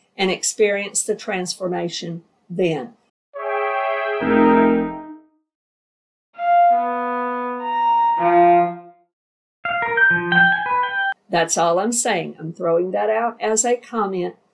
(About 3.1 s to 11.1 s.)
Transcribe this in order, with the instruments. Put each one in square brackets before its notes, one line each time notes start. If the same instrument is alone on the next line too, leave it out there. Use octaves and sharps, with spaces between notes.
[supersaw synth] G#4 E5 G5 [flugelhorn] C#5
[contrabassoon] F1 [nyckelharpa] D#4 [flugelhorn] A#4
[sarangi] F5
B3
A#5
F3
[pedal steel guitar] F5
A#4
G6
F3
G5
G#5
B4
G5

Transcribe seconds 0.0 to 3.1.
and experience the transformation then.